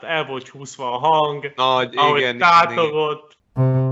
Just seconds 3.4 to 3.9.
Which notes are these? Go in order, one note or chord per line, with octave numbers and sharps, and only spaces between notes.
C3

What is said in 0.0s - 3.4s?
el volt csúszva a hang, Nagy, ahogy igen, tátogott, igen.